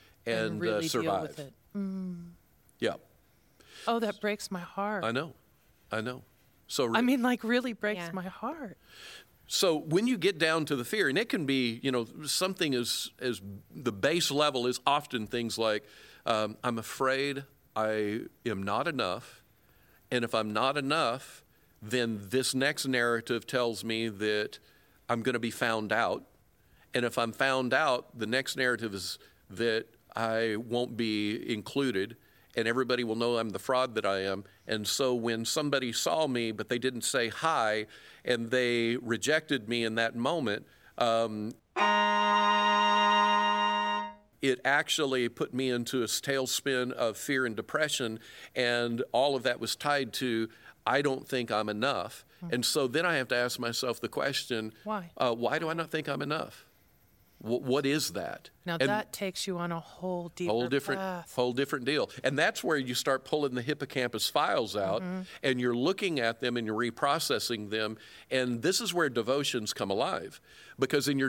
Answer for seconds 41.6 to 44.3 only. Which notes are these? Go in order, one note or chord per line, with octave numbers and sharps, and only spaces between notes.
G#3 A#5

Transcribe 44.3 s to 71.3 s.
it actually put me into a tailspin of fear and depression. And all of that was tied to I don't think I'm enough. And so then I have to ask myself the question Why? Uh, why do I not think I'm enough? Wh- what is that? Now, And- that takes you on a whole deeper whole different path. whole different deal and that's where you start pulling the hippocampus files out Mm-hmm. and you're looking at them and you're reprocessing them and this is where devotions come alive because in your